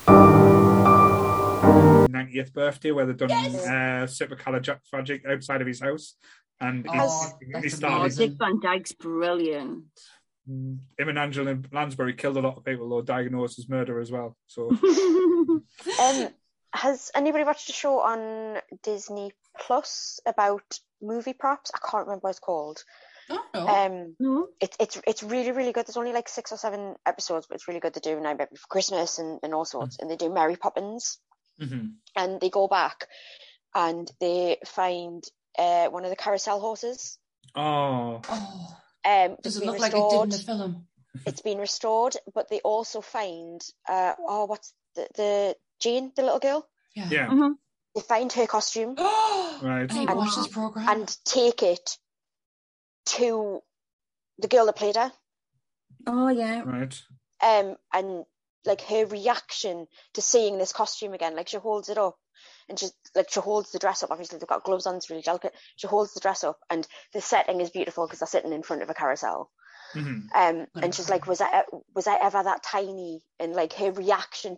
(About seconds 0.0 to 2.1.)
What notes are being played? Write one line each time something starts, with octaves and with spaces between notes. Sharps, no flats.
A1 G2 D#3 G3 D6
D6
G2 D#3 A#3